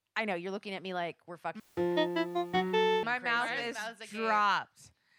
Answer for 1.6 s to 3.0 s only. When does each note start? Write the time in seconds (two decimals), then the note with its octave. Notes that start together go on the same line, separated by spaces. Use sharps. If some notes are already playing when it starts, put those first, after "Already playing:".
1.77 F3
1.97 D#4
2.16 E4
2.35 F4
2.53 F#3 F#4
2.74 A4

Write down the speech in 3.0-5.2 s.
my crazy. mouth is dropped.